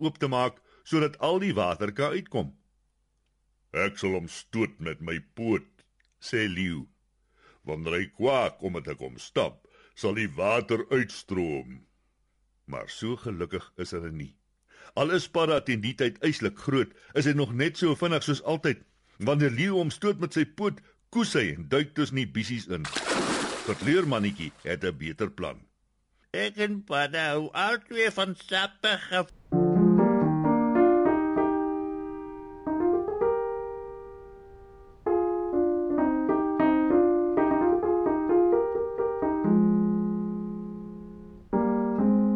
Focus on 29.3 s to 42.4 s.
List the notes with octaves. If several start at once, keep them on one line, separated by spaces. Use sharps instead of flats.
D3 F3
F3 G#3
G3 A#3
D#3
A#3 D4
D4 F4
D#4 G4
D#4 G4
D#4
F4
G4
G#4
G4 A#4
F4 G#4
D4 F4
D4
C4 D#4
D#4 G4
C4 D#4
D4 F4
D#4 G4
D#4
F4
G4
F4 G#4
D#4 G4
F4 G#4
G4 A#4
G4 A#4
G4 A#4
D#4 G4
F3 G#3
G3 A#3
G#3 C4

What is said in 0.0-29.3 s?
oop te maak sodat al die water kan uitkom. Ek sal hom stoot met my poot, sê Leeu. Wanneer hy kwak om te kom stap, sal die water uitstroom. Maar so gelukkig is hulle nie. Al is Padda teen die tyd eislik groot, is hy nog net so vinnig soos altyd. Wanneer Leeu hom stoot met sy poot, koes hy en duik tussen die bissies in. Verkleurmannetjie het 'n beter plan. Ek en Padda hou altyd van sappige